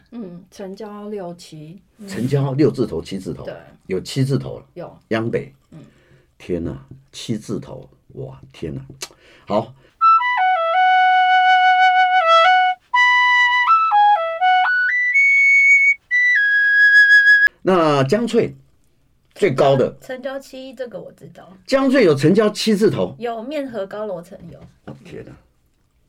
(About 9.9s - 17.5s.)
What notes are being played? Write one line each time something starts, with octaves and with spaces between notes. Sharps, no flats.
E6
B5
F#5
E5
F#5
E5
F#5
B5
E6
G#5
E5
F#5
F#6
B6
C#7
B6
G#6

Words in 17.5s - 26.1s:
那江翠最高的。成交七，这个我知道，江翠有成交七字头，有面和高楼层有，哦，天哪。